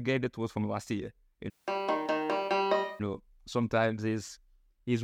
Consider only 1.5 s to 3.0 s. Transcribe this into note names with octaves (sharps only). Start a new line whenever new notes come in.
G3
D#3
D#3
G3
G3
D#5